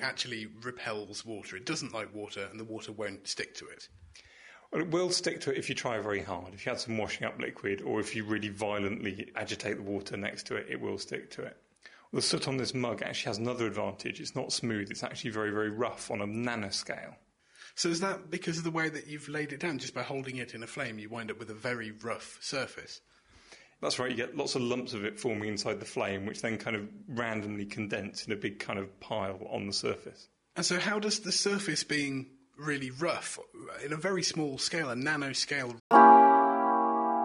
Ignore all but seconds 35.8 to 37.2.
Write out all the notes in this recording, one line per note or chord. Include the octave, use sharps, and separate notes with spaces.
A#3 C#4 E4 G4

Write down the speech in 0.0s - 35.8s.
actually repels water. It doesn't like water, and the water won't stick to it. Well, it will stick to it if you try very hard. If you add some washing up liquid, or if you really violently agitate the water next to it, it will stick to it. The soot on this mug actually has another advantage. It's not smooth, it's actually very, very rough on a nanoscale. So is that because of the way that you've laid it down? Just by holding it in a flame, you wind up with a very rough surface? That's right, you get lots of lumps of it forming inside the flame, which then kind of randomly condense in a big kind of pile on the surface. And so, how does the surface being really rough, in a very small scale, a nanoscale